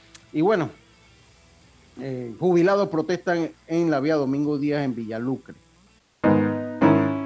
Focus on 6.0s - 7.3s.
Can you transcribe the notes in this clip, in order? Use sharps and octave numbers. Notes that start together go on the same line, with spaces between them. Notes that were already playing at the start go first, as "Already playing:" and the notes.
G#2 D#3 B3 D#4
G#2 D#3 C#4 E4